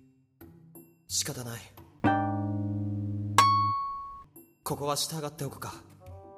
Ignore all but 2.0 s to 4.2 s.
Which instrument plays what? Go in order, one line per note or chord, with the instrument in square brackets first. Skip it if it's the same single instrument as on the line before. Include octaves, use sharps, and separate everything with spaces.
[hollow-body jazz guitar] G#2 D4 G5
[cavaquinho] C#6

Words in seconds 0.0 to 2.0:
仕方ない。